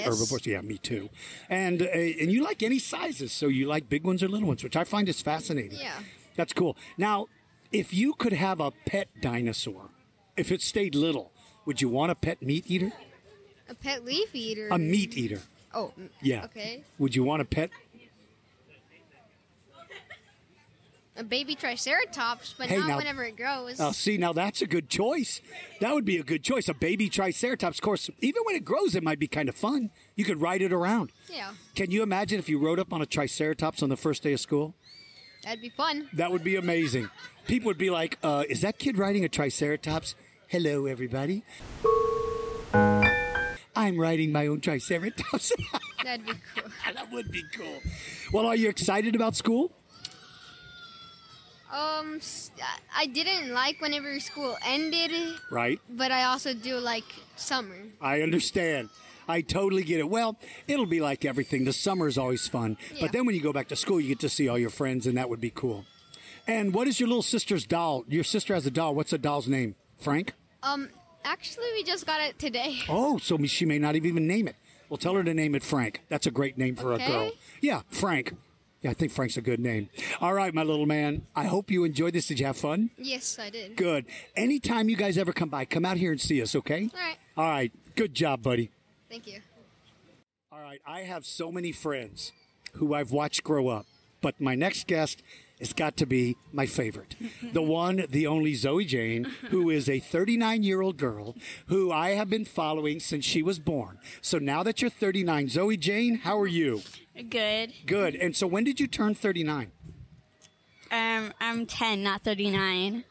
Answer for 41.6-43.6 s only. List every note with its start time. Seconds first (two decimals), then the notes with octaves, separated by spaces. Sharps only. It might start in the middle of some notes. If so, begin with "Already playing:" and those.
41.84 A4 A#4 C#6
42.74 G#2 B4 G#5 F#6
43.02 A6 D7
43.35 G6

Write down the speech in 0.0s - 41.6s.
herbivores. Yeah, me too. And uh, and you like any sizes, so you like big ones or little ones, which I find is fascinating. Yeah. That's cool. Now, if you could have a pet dinosaur, if it stayed little, would you want a pet meat eater? A pet leaf eater. A meat eater. Oh, Yeah. Okay. Would you want a pet? A baby triceratops, but Hey, not now- whenever it grows. Oh, see, now that's a good choice. That would be a good choice. A baby triceratops. Of course, even when it grows, it might be kind of fun. You could ride it around. Yeah, Can you imagine if you rode up on a triceratops on the first day of school? that'd be fun. That would be amazing. People would be like, uh, "Is that kid riding a triceratops?" Hello, everybody.